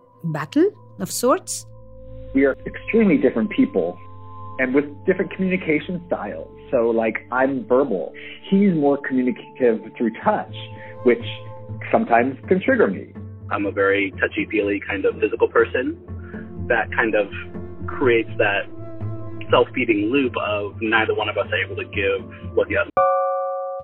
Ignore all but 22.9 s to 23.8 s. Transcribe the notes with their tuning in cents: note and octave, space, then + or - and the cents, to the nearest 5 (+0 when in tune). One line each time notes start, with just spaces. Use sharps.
C#5 -30 F#5 +0 D6 +0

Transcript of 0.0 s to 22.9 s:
battle of sorts. We are extremely different people and with different communication styles. So, like, I'm verbal. He's more communicative through touch, which sometimes can trigger me. I'm a very touchy feely kind of physical person. That kind of creates that self feeding loop of neither one of us are able to give what the other